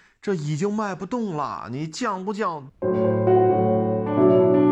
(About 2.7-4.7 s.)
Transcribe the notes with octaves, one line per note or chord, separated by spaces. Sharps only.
A2 F#3 C5
C5
F#4
A2 F#3
D4
B2 F#3 E4
D4
D4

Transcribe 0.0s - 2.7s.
这已经卖不动了，你降不降？